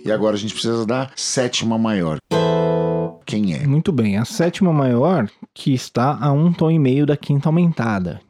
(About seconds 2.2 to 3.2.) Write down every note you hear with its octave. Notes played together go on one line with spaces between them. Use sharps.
E2 A4 B4 C5 E5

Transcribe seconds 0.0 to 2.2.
E agora a gente precisa da sétima maior.